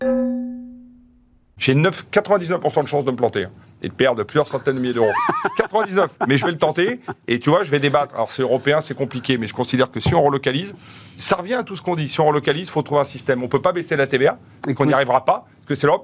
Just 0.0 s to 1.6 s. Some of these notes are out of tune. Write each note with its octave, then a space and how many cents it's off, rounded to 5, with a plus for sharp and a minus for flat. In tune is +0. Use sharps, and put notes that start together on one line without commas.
B3 -10 C5 +0